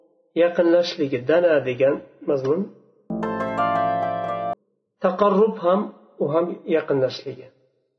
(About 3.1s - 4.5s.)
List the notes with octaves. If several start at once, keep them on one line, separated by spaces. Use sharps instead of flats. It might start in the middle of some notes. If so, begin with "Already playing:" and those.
Already playing: A1 A2 F3 A3 E4
A4 C5
C5 E5
D5 F5
E5 G5
E5 G5
D5 E5 F5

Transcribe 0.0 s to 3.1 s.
yaqinlashligi dana degan mazmun.